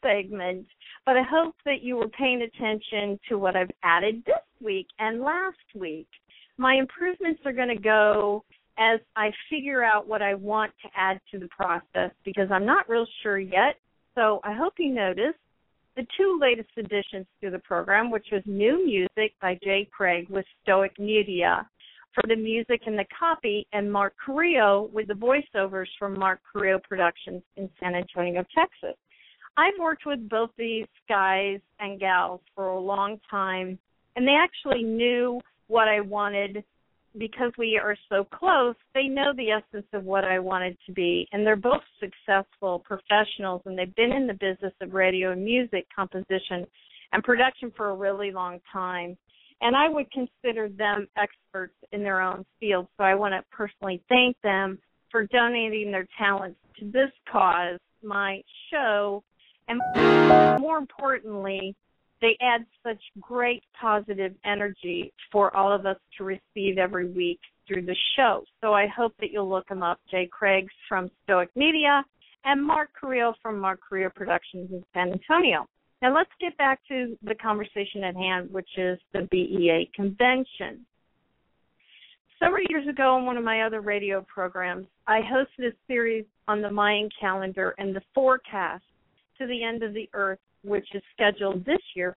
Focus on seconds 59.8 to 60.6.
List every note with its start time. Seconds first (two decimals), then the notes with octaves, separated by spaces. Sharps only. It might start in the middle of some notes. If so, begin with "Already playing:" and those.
Already playing: F#5
59.94 D#3 A#3 F4 G#4
60.30 D#5 F#5